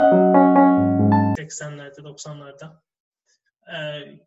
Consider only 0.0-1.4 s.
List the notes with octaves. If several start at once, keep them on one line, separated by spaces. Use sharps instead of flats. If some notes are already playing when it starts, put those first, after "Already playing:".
Already playing: C#4 D#5 F#5
F#3
C#4
C#4
G#2
G#2
A5